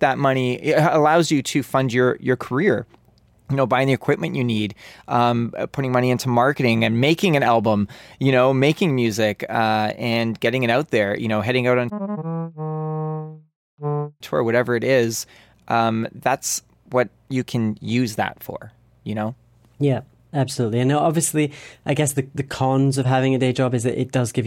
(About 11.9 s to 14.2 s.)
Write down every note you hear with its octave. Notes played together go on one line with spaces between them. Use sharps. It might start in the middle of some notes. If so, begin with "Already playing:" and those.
G#3
G3
G#3
D#3
E3
D#3
D3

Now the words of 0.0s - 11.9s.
that money. It allows you to fund your your career you know, buying the equipment you need, um, uh, putting money into marketing and making an album, you know, making music uh, and getting it out there, you know, heading out on